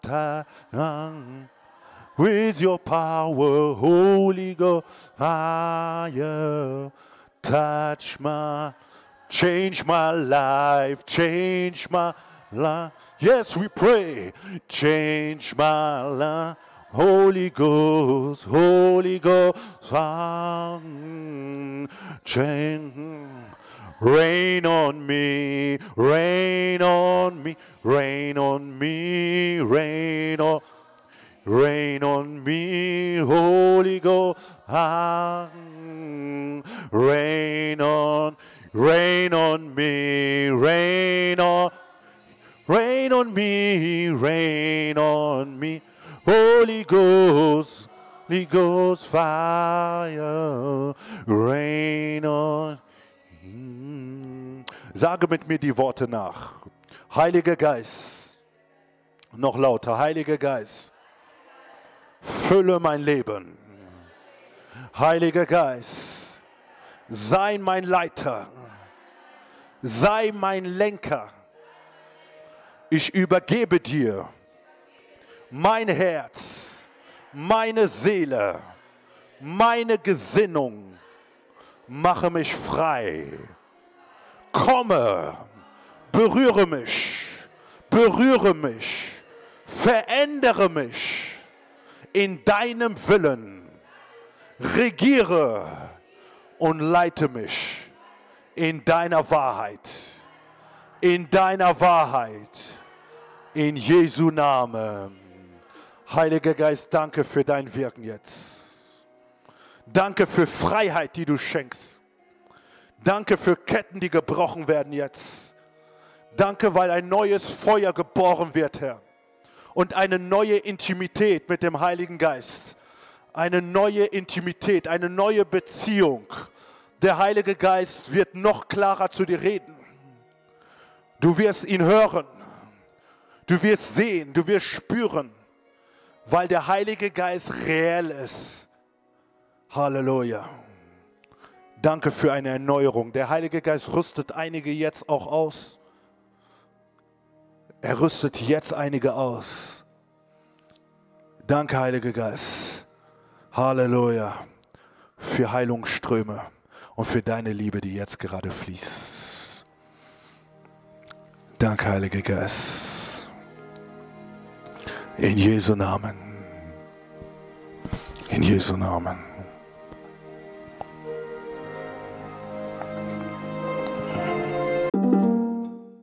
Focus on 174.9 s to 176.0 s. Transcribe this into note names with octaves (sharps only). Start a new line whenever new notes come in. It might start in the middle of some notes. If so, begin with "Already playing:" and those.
G3
B3
G3
A#3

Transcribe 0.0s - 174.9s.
touch with your power, Holy Ghost fire, touch my, change my life, change my life. Yes, we pray, change my life. Holy Ghost, Holy Ghost, change, rain on me, rain on me, rain on me, rain on, rain on me, Holy Ghost, rain on, rain on me, rain on, rain on me, rain on me. Holy Ghost, Holy Ghost fire, rain on. Sage mit mir die Worte nach. Heiliger Geist, noch lauter, Heiliger Geist, fülle mein Leben. Heiliger Geist, sei mein Leiter, sei mein Lenker. Ich übergebe dir mein Herz, meine Seele, meine Gesinnung, mache mich frei. Komme, berühre mich, berühre mich, verändere mich in deinem Willen. Regiere und leite mich in deiner Wahrheit, in deiner Wahrheit, in Jesu Namen. Heiliger Geist, danke für dein Wirken jetzt. Danke für Freiheit, die du schenkst. Danke für Ketten, die gebrochen werden jetzt. Danke, weil ein neues Feuer geboren wird, Herr. Und eine neue Intimität mit dem Heiligen Geist. Eine neue Intimität, eine neue Beziehung. Der Heilige Geist wird noch klarer zu dir reden. Du wirst ihn hören. Du wirst sehen, du wirst spüren weil der Heilige Geist reell ist. Halleluja. Danke für eine Erneuerung. Der Heilige Geist rüstet einige jetzt auch aus. Er rüstet jetzt einige aus. Danke, Heiliger Geist. Halleluja. Für Heilungsströme und für deine Liebe, die jetzt gerade fließt. Danke, Heiliger Geist. In Jesu Namen. In Jesu Namen.